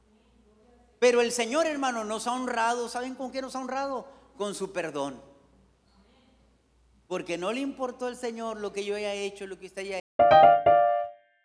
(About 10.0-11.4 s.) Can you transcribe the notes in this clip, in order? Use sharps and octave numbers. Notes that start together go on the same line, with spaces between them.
D5 F5
D#5 G5
D5 F5
D5 F5